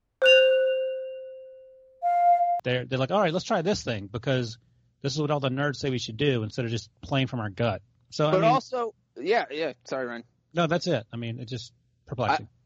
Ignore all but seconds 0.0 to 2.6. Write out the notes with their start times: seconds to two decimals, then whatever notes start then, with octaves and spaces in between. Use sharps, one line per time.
0.22 C5 F#6 F7
2.03 F5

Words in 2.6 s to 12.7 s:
They're, they're like, all right, let's try this thing because this is what all the nerds say we should do instead of just playing from our gut. So, but I mean, also, yeah, yeah. Sorry, Ryan. No, that's it. I mean, it just perplexing.